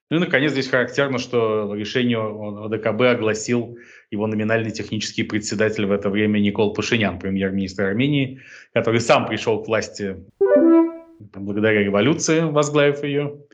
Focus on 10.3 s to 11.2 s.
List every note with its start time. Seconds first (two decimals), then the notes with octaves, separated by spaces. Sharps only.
10.41 G4
10.46 B4
10.51 D5
10.56 C4
10.61 E4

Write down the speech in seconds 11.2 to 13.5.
благодаря революции, возглавив ее.